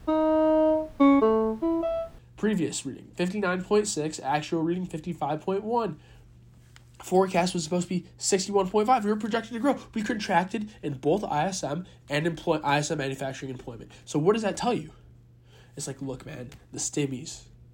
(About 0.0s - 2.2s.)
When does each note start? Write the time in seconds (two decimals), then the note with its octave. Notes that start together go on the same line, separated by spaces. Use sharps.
0.08 D#4
1.00 C#4
1.22 A3
1.62 E4
1.83 E5